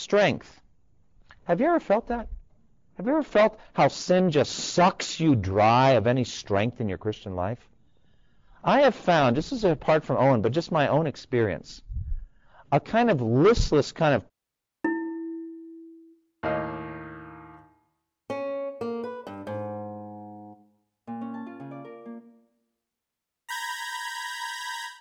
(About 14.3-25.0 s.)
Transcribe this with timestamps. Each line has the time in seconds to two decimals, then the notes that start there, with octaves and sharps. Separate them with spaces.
14.84 E4
16.43 D#2 A2 A#3 D#4 D#5 F5
18.30 C#4
18.81 A#3
19.04 B4
19.27 G2
19.47 G#2
21.07 A#2
21.21 C#4
21.34 A5
21.46 F4
21.60 C#3
21.71 D5
21.85 A#4
22.05 A#3
23.49 A#5 B5 G6 G#6 A#6